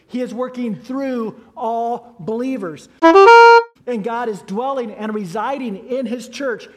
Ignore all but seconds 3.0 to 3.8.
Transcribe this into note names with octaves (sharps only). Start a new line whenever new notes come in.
E4
G4
A#4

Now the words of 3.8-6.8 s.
And God is dwelling and residing in His church.